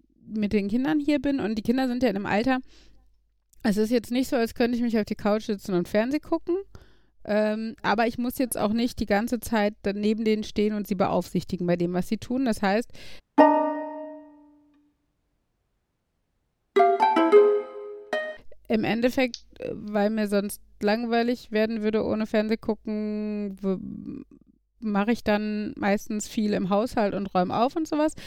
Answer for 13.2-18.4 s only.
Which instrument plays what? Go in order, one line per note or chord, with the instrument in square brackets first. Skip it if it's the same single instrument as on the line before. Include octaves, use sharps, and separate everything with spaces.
[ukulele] D4 D#5 A#5
G4 F5
G5 A5
E4 C5
G#4 C5
D#5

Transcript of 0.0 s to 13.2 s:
mit den Kindern hier bin und die Kinder sind ja in einem Alter, es ist jetzt nicht so, als könnte ich mich auf die Couch sitzen und Fernseh gucken, ähm, aber ich muss jetzt auch nicht die ganze Zeit neben denen stehen und sie beaufsichtigen bei dem, was sie tun. Das heißt,